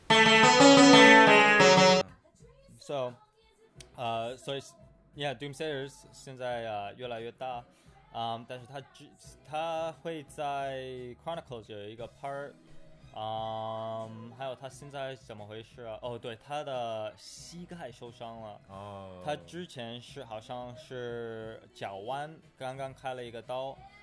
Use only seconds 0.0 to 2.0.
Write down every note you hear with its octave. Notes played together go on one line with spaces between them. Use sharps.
A3
A3
B3
C#4
B3
A3
G#3
F#3
F#3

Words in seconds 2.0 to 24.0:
嗯 So，呃，所以，Yeah，Doomsayers 现在啊、越来越大，嗯，但是他只他会在 Chronicles 有一个 part，嗯，还有他现在怎么回事啊？哦，对，他的膝盖受伤了。哦，他之前是好像是脚弯，刚刚开了一个刀，